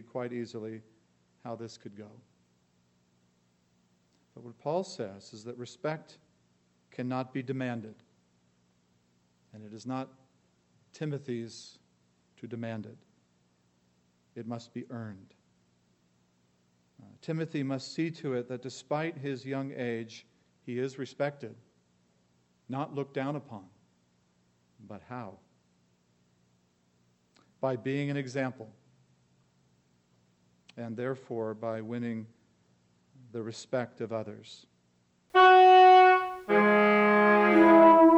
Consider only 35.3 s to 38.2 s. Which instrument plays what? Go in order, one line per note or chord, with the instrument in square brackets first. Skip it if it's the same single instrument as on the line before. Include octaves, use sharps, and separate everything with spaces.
[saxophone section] F#4
F3 G#3
[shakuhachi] E4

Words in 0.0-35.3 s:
quite easily how this could go. But what Paul says is that respect cannot be demanded, and it is not Timothy's to demand it, it must be earned. Uh, Timothy must see to it that despite his young age, he is respected, not looked down upon. But how? By being an example and therefore by winning the respect of others.